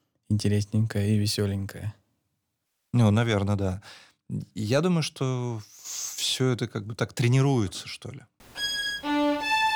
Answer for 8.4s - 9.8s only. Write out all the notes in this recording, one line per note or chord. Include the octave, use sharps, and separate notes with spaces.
G#6
D4
A5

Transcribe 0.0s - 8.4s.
интересненькое и веселенькое. Ну, наверное, да. Я думаю, что все это как бы так тренируется, что ли.